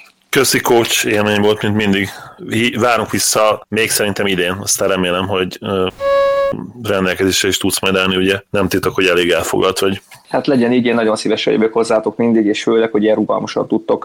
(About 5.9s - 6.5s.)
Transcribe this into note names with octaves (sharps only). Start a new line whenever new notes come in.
C#5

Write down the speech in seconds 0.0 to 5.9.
Köszi, coach, élmény volt, mint mindig. Várunk vissza, még szerintem idén, aztán remélem, hogy